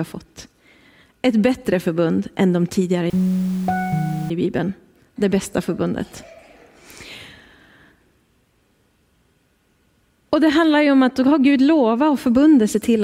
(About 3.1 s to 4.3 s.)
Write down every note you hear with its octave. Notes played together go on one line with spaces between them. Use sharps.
F#3
F#5
D#3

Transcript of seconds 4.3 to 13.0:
i Bibeln. Det bästa förbundet. Och det handlar ju om att då har Gud lovat och förbundit sig till